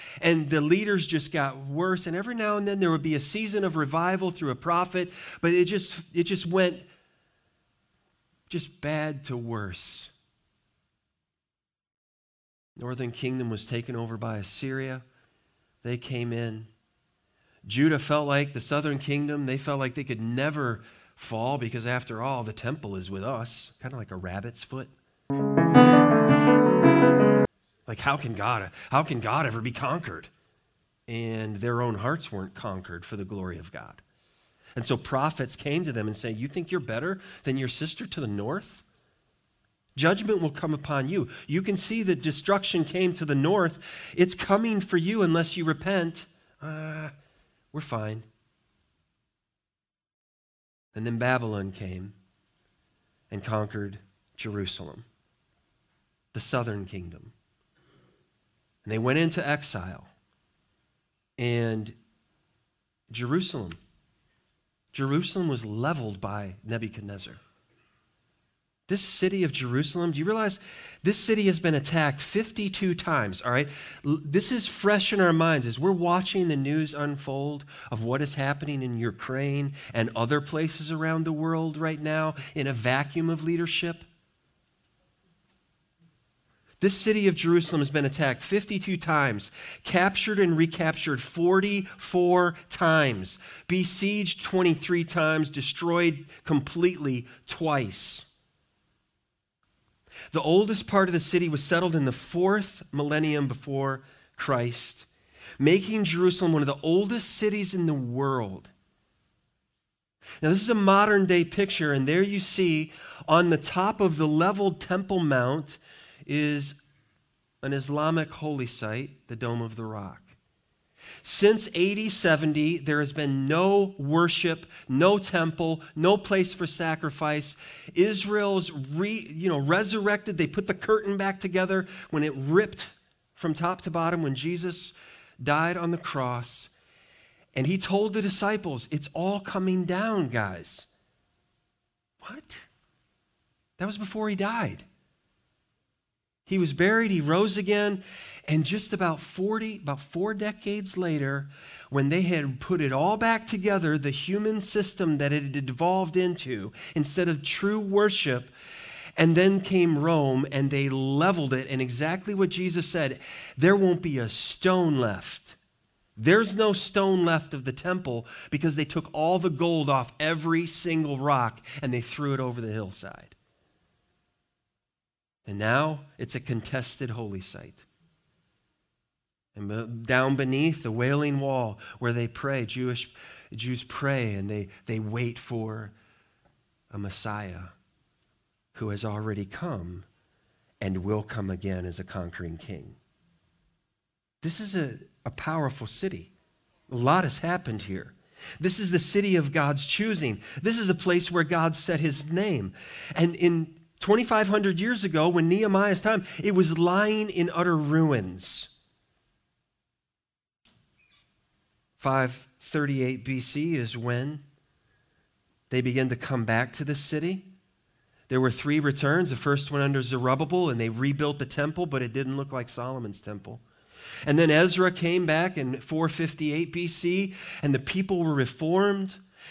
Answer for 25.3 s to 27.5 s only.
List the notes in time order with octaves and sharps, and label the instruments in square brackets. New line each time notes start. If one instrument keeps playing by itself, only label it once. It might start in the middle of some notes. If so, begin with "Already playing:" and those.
Already playing: [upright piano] C#3
G#3
E3
[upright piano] D3 [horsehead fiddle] B3
[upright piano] D4
A3
[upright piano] D3 [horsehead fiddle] D4
[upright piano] B3
F#3
[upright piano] C#3 [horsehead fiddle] E4
[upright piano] B3
G#3